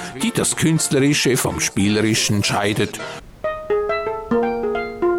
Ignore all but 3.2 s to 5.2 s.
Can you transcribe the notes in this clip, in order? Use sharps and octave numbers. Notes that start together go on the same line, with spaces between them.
D#5
G#4
E5
A4
A#3
G5
G#4
F5
F4